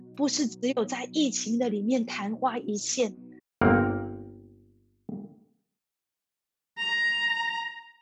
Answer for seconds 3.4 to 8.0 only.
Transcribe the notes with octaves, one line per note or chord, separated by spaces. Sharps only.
G1 A#3 C4 A#4 F#5
A#5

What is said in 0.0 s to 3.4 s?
不是只有在疫情的里面昙花一现，